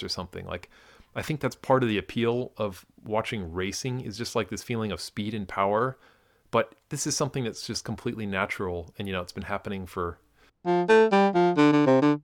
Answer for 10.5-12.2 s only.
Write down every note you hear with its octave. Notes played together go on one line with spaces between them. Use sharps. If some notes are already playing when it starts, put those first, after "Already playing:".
F3
A3
G3
F3
D3
D3
C3
D3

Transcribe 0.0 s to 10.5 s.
or something like I think that's part of the appeal of watching racing is just like this feeling of speed and power. But this is something that's just completely natural and you know it's been happening for